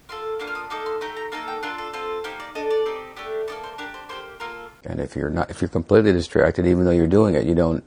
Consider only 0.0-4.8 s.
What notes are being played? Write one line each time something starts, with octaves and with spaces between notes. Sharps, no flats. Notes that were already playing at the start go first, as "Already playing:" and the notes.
A#3 F4 A4 C6
A#3 D4 F4 D6
F6
D#6
A#3 D#4 A4 D6
C6
A3 D#4 G4 A#5
A#5
A#3 D#4 A4 A5
G5
D4 F4 A4 A#4
A4
C4 F4 A4
A#3 D#4 G4 C5
D5
D4 A4 D#5
D5
C4 D#4 G4
A3 D4 G4
A#3 D#4 A4 D5
C5
D4 G4 A#4
C5
A#3 D4 G4 C5
A#3 F4 A4 A#4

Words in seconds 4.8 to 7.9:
And if you're not, if you're completely distracted, even though you're doing it, you don't,